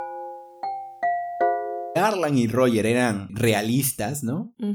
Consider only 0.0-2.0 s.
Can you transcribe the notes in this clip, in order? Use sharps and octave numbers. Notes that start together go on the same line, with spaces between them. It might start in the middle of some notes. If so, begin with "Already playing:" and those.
Already playing: F4 C5 G#5
G5
F5
F4 G#4 C5 F5